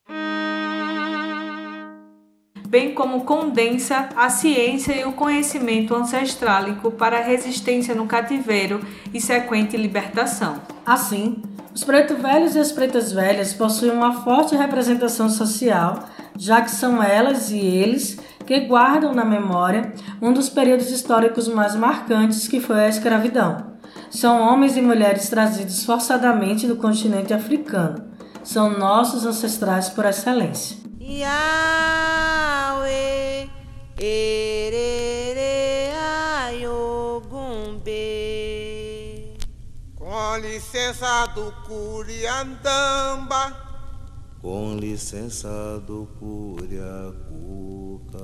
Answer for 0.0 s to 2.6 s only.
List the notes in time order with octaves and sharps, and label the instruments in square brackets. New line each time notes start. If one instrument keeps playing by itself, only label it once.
[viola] G#3 D#4